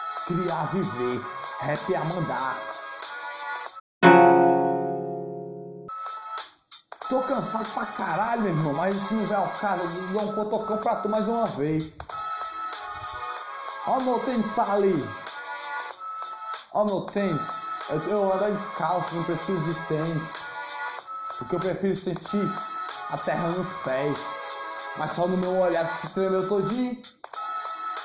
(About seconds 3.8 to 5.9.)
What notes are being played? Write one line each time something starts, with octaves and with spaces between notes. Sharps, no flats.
C#3 F3 F#3 F#4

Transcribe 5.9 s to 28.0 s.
Tô cansado pra caralho, meu irmão. Mas se não vier o cara, eu dou um potocão pra tu mais uma vez. Ó meu tênis tá ali. Ó meu tênis. Eu, eu ando descalço, não preciso de tênis. Porque eu prefiro sentir a terra nos pés. Mas só no meu olhar que se tremeu todinho.